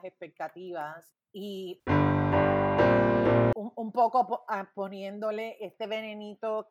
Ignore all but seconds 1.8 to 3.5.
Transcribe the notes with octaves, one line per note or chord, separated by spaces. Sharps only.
G1 G2 D3 G3
G1 G2 D3 G3
A#1 A#2 G3 C4
A#1 A#2 G3 C4